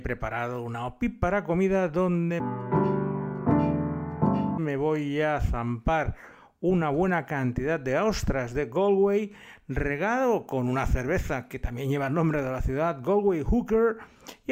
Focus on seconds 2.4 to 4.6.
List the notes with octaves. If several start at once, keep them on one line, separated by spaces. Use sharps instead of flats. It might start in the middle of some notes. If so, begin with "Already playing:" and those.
Already playing: B2 G3 D4
D2 D3 G3
E2 D3 A3 D4
G1 G2 D3 A3 C4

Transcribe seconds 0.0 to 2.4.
preparado una OPI para comida donde